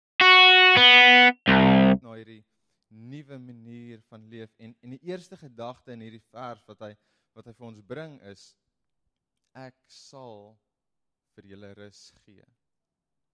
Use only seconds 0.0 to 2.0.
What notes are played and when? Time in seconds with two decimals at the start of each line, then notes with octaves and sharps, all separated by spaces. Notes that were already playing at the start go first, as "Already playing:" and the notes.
0.21 F#4
0.77 B3
1.48 C2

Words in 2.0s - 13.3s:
na hierdie nuwe manier van leef en en die eerste gedagte in hierdie vers wat hy wat hy vir ons bring is ek sal vir julle rus gee.